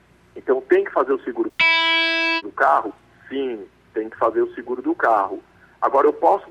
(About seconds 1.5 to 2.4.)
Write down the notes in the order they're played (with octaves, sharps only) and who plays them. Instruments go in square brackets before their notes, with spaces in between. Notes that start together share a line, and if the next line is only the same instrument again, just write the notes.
[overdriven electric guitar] E4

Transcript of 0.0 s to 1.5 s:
Então, tem que fazer o seguro